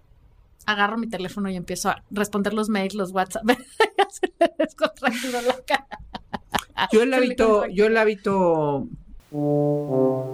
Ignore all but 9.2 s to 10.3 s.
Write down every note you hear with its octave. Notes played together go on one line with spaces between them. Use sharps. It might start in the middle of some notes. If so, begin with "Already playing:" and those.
D3
C3